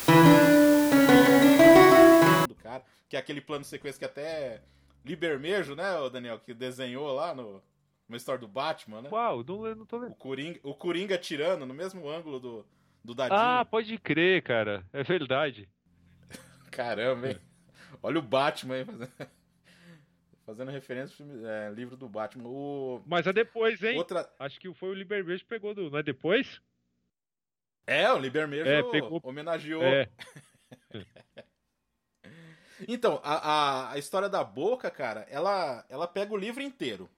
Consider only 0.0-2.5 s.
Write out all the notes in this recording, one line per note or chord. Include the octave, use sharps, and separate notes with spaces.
E3
D4
C#4
B3
C#4
D4
E4
F#4
E4
E3
F#3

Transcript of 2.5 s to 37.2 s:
do cara. Que é aquele plano de sequência que até Libermejo, né, o Daniel, que desenhou lá no. Uma história do Batman, né? Uau, não, não tô lembrando. O Coringa, o Coringa tirando no mesmo ângulo do, do Dadinho. Ah, pode crer, cara. É verdade. Caramba, hein? Olha o Batman aí fazendo, fazendo referência ao é, livro do Batman. O... Mas é depois, hein? Outra... Acho que foi o Liberbeijo que pegou do. Não é depois? É, o Libermejo É, pegou- homenageou. É. Então, a, a, a história da boca, cara, ela, ela pega o livro inteiro.